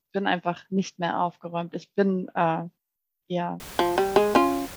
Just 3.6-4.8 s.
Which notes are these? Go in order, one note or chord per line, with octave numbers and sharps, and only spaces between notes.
F3
G3
G#3
C#4 F4